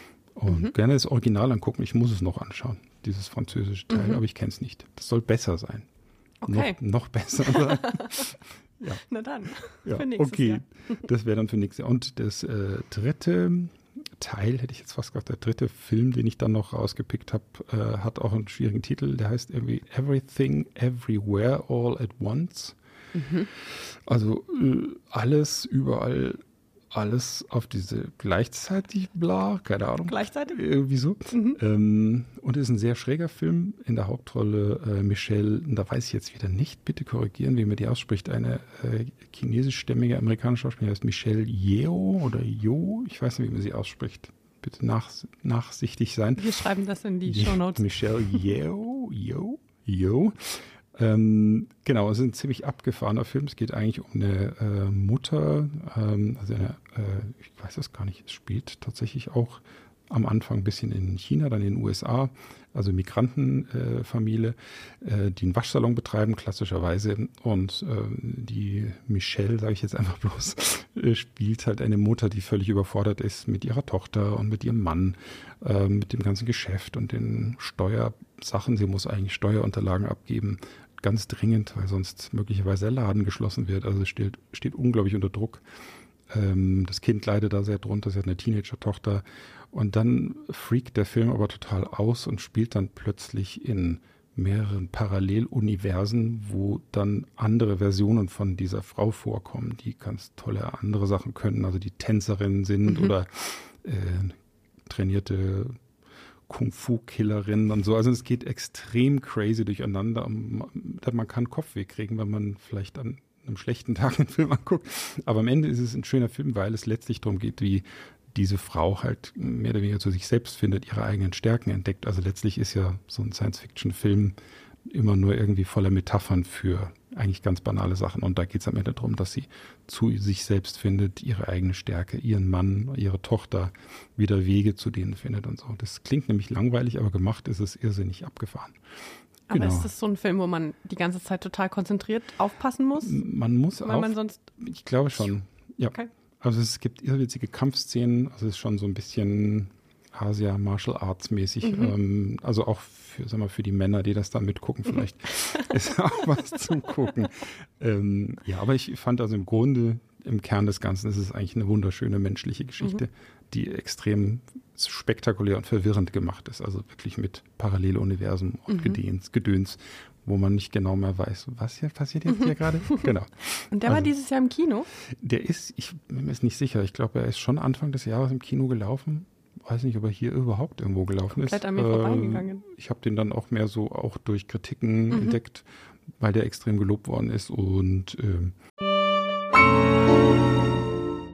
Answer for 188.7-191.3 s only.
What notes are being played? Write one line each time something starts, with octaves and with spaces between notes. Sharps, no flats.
G3 D5
B1 F2 A3 C#4 A#5 C6 E6 C#7
D4 F4 A4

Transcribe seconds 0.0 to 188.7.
Und mhm. gerne das Original angucken, ich muss es noch anschauen, dieses französische Teil, mhm. aber ich kenne es nicht. Das soll besser sein. Okay. Noch, noch besser sein. Ja. Na dann. Ja, okay. Jahr. Das wäre dann für nächstes Jahr. Und das äh, dritte Teil, hätte ich jetzt fast gesagt, der dritte Film, den ich dann noch rausgepickt habe, äh, hat auch einen schwierigen Titel. Der heißt irgendwie Everything, Everywhere, All at Once. Mhm. Also äh, alles, überall alles auf diese gleichzeitig bla, keine Ahnung. Gleichzeitig? Irgendwie so. Mhm. Ähm, und es ist ein sehr schräger Film. In der Hauptrolle äh, Michelle, da weiß ich jetzt wieder nicht, bitte korrigieren, wie man die ausspricht, eine äh, chinesischstämmige amerikanische Schauspielerin heißt Michelle Yeo oder Yo, ich weiß nicht, wie man sie ausspricht. Bitte nach, nachsichtig sein. Wir schreiben das in die Show Notes. Michelle Yeo, Yo, Yo. Ähm, genau, es ist ein ziemlich abgefahrener Film. Es geht eigentlich um eine äh, Mutter, ähm, also eine, äh, ich weiß das gar nicht, es spielt tatsächlich auch am Anfang ein bisschen in China, dann in den USA, also Migrantenfamilie, äh, äh, die einen Waschsalon betreiben, klassischerweise. Und äh, die Michelle, sage ich jetzt einfach bloß, äh, spielt halt eine Mutter, die völlig überfordert ist mit ihrer Tochter und mit ihrem Mann, äh, mit dem ganzen Geschäft und den Steuersachen. Sie muss eigentlich Steuerunterlagen abgeben, ganz dringend, weil sonst möglicherweise der Laden geschlossen wird. Also steht, steht unglaublich unter Druck. Ähm, das Kind leidet da sehr drunter, sie hat eine Teenager-Tochter. Und dann freakt der Film aber total aus und spielt dann plötzlich in mehreren Paralleluniversen, wo dann andere Versionen von dieser Frau vorkommen, die ganz tolle andere Sachen können, also die Tänzerinnen sind mhm. oder äh, trainierte Kung-Fu-Killerinnen und so. Also es geht extrem crazy durcheinander. Man kann Kopfweh kriegen, wenn man vielleicht an einem schlechten Tag einen Film anguckt. Aber am Ende ist es ein schöner Film, weil es letztlich darum geht, wie diese Frau halt mehr oder weniger zu sich selbst findet, ihre eigenen Stärken entdeckt. Also letztlich ist ja so ein Science-Fiction-Film immer nur irgendwie voller Metaphern für eigentlich ganz banale Sachen. Und da geht es am Ende darum, dass sie zu sich selbst findet, ihre eigene Stärke, ihren Mann, ihre Tochter, wieder Wege zu denen findet und so. Das klingt nämlich langweilig, aber gemacht ist es irrsinnig abgefahren. Aber genau. ist das so ein Film, wo man die ganze Zeit total konzentriert aufpassen muss? Man muss weil man sonst. Ich glaube schon. Ja. Okay. Also es gibt irrwitzige Kampfszenen. Also es ist schon so ein bisschen Asia Martial Arts mäßig. Mhm. Ähm, also auch für, sag mal, für die Männer, die das da mitgucken, vielleicht ist auch was zum Gucken. Ähm, ja, aber ich fand also im Grunde im Kern des Ganzen ist es eigentlich eine wunderschöne menschliche Geschichte, mhm. Die extrem spektakulär und verwirrend gemacht ist. Also wirklich mit Paralleluniversen und mhm. Gedöns, Gedöns, wo man nicht genau mehr weiß, was hier passiert jetzt hier gerade. Genau. Und der also, war dieses Jahr im Kino? Der ist, ich bin mir jetzt nicht sicher. Ich glaube, er ist schon Anfang des Jahres im Kino gelaufen. Weiß nicht, ob er hier überhaupt irgendwo gelaufen Komplett ist. An mir äh, vorbeigegangen. Ich habe den dann auch mehr so auch durch Kritiken mhm. entdeckt, weil der extrem gelobt worden ist und ähm,